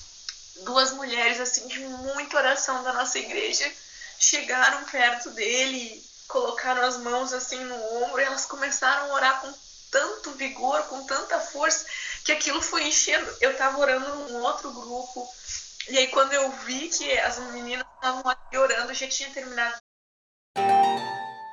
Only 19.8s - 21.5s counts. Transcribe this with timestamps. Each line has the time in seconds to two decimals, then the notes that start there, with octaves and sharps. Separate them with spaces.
20.56 A#2 G3 G5
20.69 G5
20.83 A#5
20.97 A5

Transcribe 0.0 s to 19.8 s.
Duas mulheres assim de muita oração da nossa igreja chegaram perto dele colocaram as mãos assim no ombro e elas começaram a orar com tanto vigor, com tanta força, que aquilo foi enchendo. Eu estava orando num outro grupo, e aí quando eu vi que as meninas estavam ali orando, eu já tinha terminado